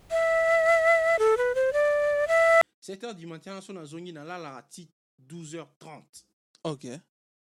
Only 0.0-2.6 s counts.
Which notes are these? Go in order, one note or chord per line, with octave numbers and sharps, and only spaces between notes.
E5
A4
B4
C5
D5
E5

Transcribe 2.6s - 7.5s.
7h du matin, so na zongi na lala à 12h30. ok